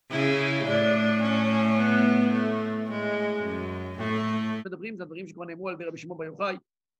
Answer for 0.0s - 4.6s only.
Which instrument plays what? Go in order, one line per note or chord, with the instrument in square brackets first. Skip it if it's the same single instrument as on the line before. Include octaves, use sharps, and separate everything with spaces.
[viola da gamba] C#3 [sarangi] E4
[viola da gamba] A2 [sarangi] D4
[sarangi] C#4
B3
A3
[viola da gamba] A2 [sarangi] G#3
[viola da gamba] F#2
[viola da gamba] A2 [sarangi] A3